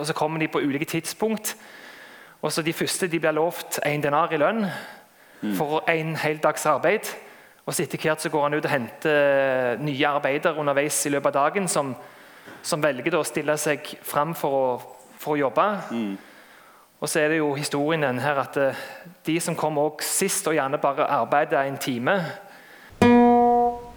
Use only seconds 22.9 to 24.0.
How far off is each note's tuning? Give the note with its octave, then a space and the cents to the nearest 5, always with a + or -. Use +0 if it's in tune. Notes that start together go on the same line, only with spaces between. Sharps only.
B3 -45